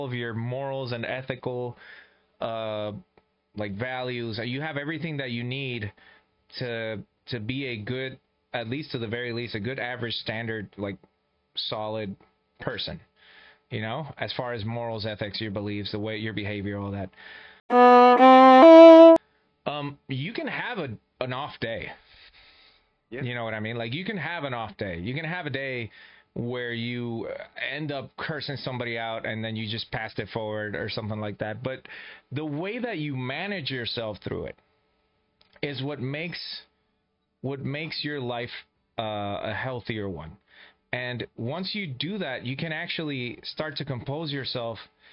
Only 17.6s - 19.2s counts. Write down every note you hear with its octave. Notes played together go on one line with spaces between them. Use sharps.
B3
C4
E4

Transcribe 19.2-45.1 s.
Um you can have a an off day. Yeah. you know what i mean? Like you can have an off day. You can have a day where you end up cursing somebody out and then you just passed it forward or something like that. But the way that you manage yourself through it is what makes what makes your life uh, a healthier one. And once you do that you can actually start to compose yourself